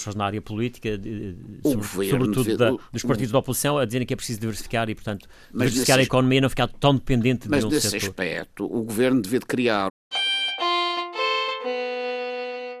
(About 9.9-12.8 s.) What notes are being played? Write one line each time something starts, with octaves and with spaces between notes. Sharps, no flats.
G5
F4
A4 C5
B3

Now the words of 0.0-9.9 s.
pessoas na área política, de, sobre, sobretudo da, dos partidos o, da oposição, a dizerem que é preciso diversificar e, portanto, diversificar a economia e não ficar tão dependente mas de um nesse setor. aspecto, o governo devia criar